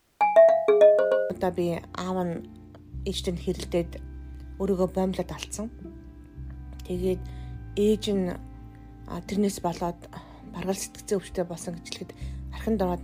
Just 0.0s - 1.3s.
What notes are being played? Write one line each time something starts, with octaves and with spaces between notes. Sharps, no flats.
G#5
E5
F5
G#4
D#5
C5
C5